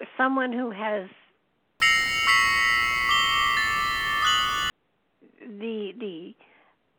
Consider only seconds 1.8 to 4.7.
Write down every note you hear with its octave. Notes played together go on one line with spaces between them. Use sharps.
E6 A#6 C7 C#7 F7 F#7
C#6 E6 B6 C7 F7
D6 G7
A6
D#6 F#6 F#7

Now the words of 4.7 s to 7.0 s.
the the